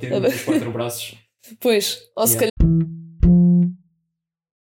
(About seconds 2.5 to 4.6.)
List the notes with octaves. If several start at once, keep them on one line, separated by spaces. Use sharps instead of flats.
E3
F3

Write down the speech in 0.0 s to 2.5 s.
terem Ah, os quatro braços. Pois, ou se Yeah.